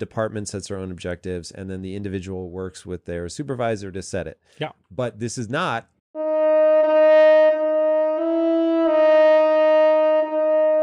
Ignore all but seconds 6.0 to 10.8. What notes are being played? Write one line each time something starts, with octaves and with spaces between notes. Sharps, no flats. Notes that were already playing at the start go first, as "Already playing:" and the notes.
D#4
D#4
D#4
E4
D#4
D#4